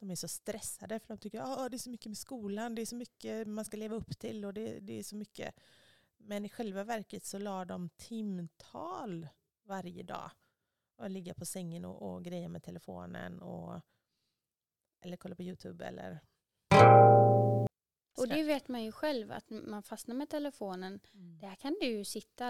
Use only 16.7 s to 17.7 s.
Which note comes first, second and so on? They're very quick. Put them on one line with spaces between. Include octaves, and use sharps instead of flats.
G3 G#3 C4 A#2